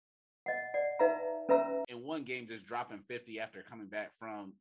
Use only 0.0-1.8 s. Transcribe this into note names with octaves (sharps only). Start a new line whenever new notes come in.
D#5 F#5
D5 F#5
D#4 B4 E5 F5 A#5
C#4 B4 E5 A#5 E6